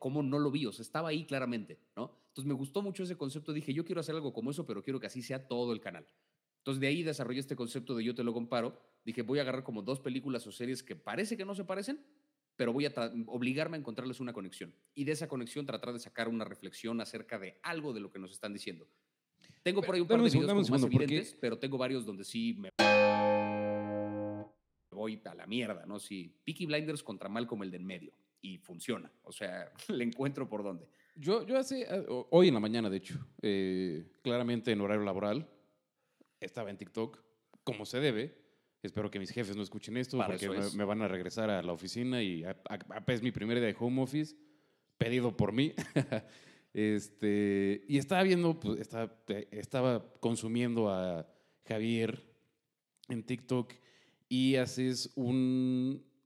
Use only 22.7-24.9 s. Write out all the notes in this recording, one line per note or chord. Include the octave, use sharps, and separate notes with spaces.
G#2 C4 D#4 A4 D#5 G#5